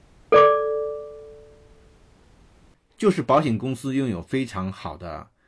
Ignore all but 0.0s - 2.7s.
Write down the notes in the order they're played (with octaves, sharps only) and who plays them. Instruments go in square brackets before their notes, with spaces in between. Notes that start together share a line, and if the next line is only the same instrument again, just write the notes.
[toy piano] A4 D5 D6